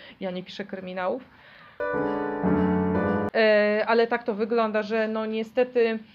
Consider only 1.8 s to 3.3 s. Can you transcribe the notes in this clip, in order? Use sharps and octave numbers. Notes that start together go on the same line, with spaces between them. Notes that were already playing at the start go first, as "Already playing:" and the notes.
Already playing: B4 D5
D3 G#3 C#4
F#2 D3 F#3 A3 C#4
G#2 F3 G#3 B4 D5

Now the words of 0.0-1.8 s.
Ja nie piszę kryminałów